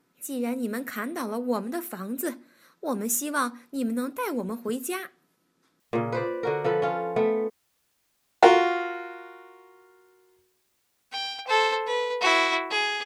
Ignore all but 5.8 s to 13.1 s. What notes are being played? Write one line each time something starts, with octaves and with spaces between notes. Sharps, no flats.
A#2 C#3
B4 C5 D5
D3 F#4 A#4
F3 A4 B4
C#4 F4 A4
A3 B3
F4 F#4 A#4
G5
A4 C5
B4
E4 F#4
G#4